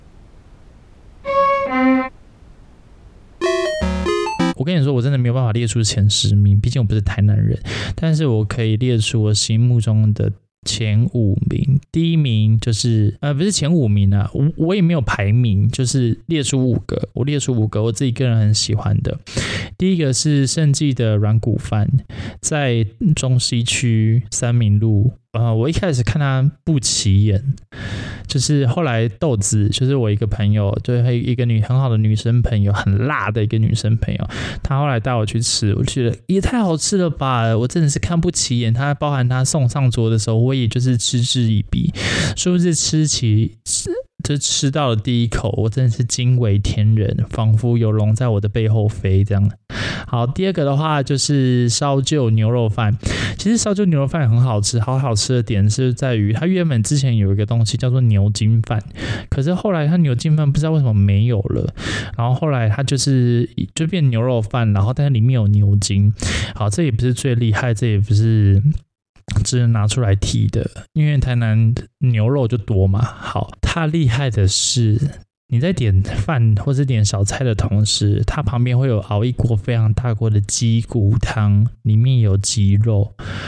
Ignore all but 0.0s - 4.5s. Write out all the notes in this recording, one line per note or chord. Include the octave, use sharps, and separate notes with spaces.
C#5
C4
F4 F#4 E5
D#5
D2 F#3
F4 G#4
A5
F3 C4 E4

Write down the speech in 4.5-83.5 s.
我跟你说，我真的没有办法列出前十名，毕竟我不是台南人。但是我可以列出我心目中的前五名。第一名就是，呃，不是前五名啊，我我也没有排名，就是列出五个。我列出五个，我自己个人很喜欢的。第一个是盛记的软骨饭，在中西区三民路。呃，我一开始看他不起眼，就是后来豆子，就是我一个朋友，对，还一个女很好的女生朋友，很辣的一个女生朋友，她后来带我去吃，我觉得也太好吃了吧！我真的是看不起眼，她包含她送上桌的时候，我也就是嗤之以鼻，是不是吃起吃？就吃到了第一口，我真的是惊为天人，仿佛有龙在我的背后飞这样。好，第二个的话就是烧旧牛肉饭。其实烧旧牛肉饭很好吃，好好吃的点是在于它原本之前有一个东西叫做牛筋饭，可是后来它牛筋饭不知道为什么没有了，然后后来它就是就变牛肉饭，然后但是里面有牛筋。好，这也不是最厉害，这也不是。只能拿出来提的，因为台南牛肉就多嘛。好，它厉害的是，你在点饭或者点小菜的同时，它旁边会有熬一锅非常大锅的鸡骨汤，里面有鸡肉，